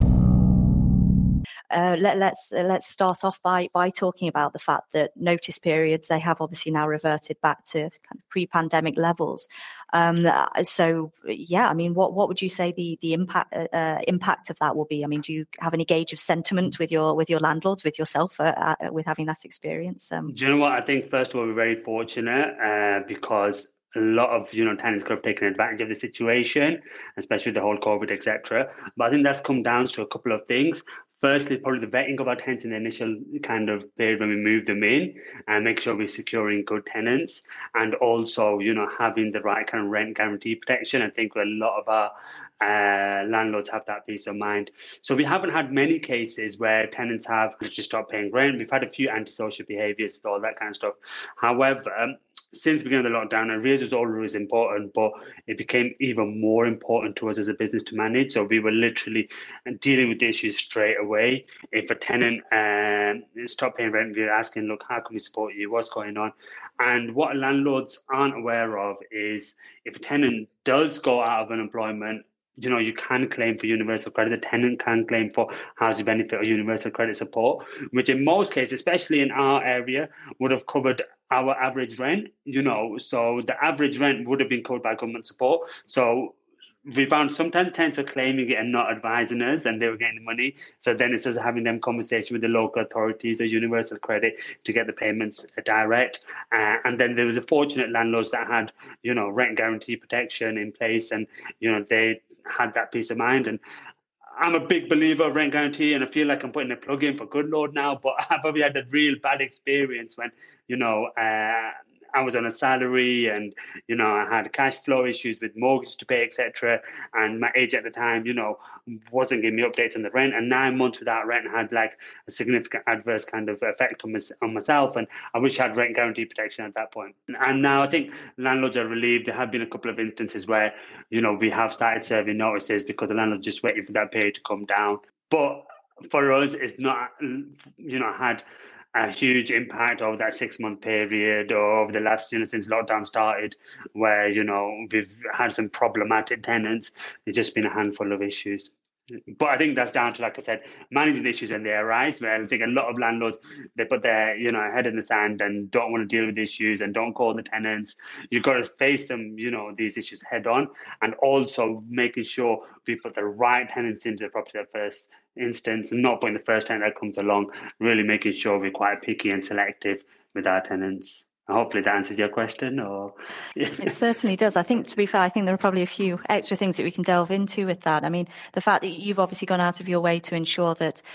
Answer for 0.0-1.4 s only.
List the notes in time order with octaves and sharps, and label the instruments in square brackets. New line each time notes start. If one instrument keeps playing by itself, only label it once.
[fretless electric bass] D1 B1